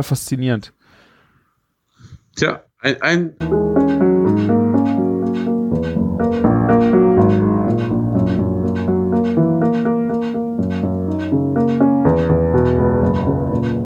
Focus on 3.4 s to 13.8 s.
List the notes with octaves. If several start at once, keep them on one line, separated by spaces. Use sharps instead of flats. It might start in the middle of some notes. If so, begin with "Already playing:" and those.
Already playing: D#2 E3
G#3
C#4
F#3
G#2
A#3
C#4
F#3
A#3
A#3
E2
F#1
A#3
A#1
A#3
F#3
G#1
G#2
A#2
A#1
F#2
F#2
A#3
F#3
A#3
E3
A#3
A#3
A#3
A#3
F#2
F#2
D#4
C#3
A#3
C#4
E2
E2
B2
C#2
F#1
C#3
A#2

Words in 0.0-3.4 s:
faszinierend. Tja, ein, ein